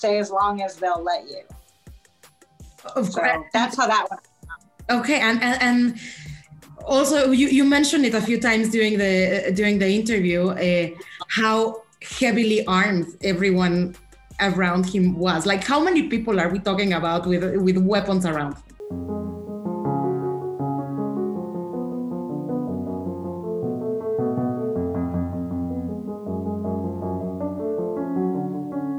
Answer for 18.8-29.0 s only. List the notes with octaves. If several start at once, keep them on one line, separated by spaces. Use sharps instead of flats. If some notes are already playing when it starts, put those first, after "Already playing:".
Already playing: G#4
F2
G#3
G#3
G#3
F3
C#3
F#4
F#4
F#4
C#3
C#4
G#3
F#4
F3
F3
B3
B3
F3
D3
B3
F#2
F#2
F3
F3
A3
B2
A3
A3
B2
B2
A3
F2
F2
F2
F2
F2
B3
G#3
G#3
F#2
G#3
F#2
F3
F#2
F#2
D4
A3
F3
C#4
F#3
D3
D3
C#4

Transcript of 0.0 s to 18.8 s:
stay as long as they'll let you. Of so course. that's how that went. Okay and and, and also you, you mentioned it a few times during the uh, during the interview uh, how heavily armed everyone around him was like how many people are we talking about with with weapons around